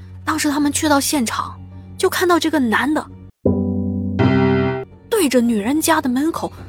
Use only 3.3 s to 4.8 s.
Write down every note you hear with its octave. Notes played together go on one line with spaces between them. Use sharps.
F#2 G3 B3
C2 C3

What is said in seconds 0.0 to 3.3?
当时他们去到现场，就看到这个男的